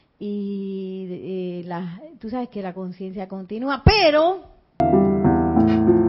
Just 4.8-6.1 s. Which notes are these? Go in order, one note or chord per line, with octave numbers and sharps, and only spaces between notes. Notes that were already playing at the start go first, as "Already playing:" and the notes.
Already playing: E2 D3 E5 F5
G3
E2
A2
F3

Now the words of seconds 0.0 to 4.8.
y eh, la, tú sabes que la conciencia continúa, pero